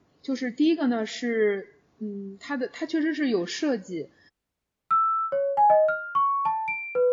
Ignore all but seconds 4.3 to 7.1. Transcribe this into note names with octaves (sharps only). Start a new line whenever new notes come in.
E6
C#5
G#5
D#5
F6
C#6
A5
D7
B4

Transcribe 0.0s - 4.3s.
就是第一个呢是，嗯，它的它确实是有设计，